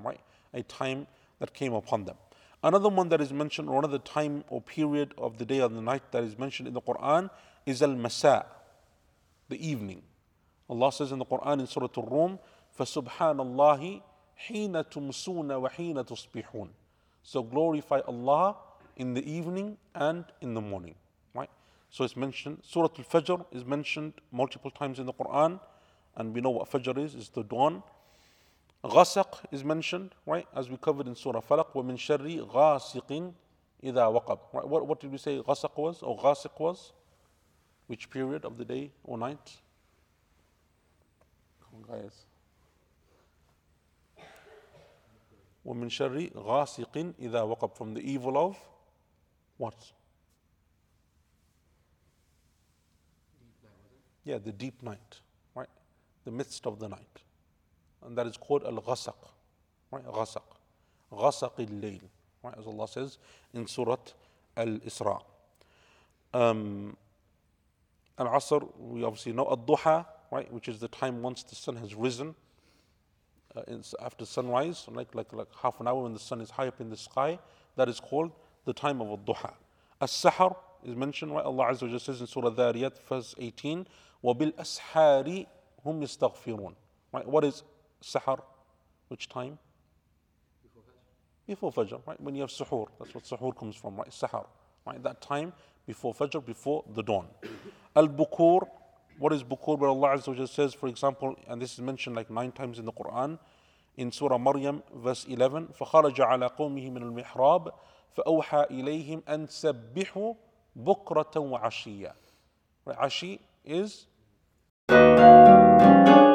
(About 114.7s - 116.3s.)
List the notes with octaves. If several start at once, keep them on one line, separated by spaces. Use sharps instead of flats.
D#2 F#4 B4 D#5
D#2 F5 F#5
G3
F3 G3 C#4
D4 G#4 C#5 G#5 F#6